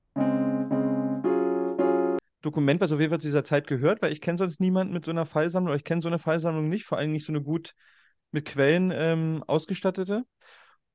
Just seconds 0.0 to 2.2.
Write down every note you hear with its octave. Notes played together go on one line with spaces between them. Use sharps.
C#3 G#3 C4
C#3 G#3 C4
F#3 C#4 F4 G#4
F#3 C#4 F4 G#4